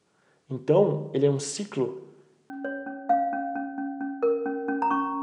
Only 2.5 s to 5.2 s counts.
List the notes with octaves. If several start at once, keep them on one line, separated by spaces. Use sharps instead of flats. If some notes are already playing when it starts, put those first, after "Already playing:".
Already playing: C#4
C#5
C#4
C#4 F5
C#4
C#4
C#4
C#4
A#4
C#4
C#4
A#5
C#4 C#6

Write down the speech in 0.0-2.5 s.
Então, ele é um ciclo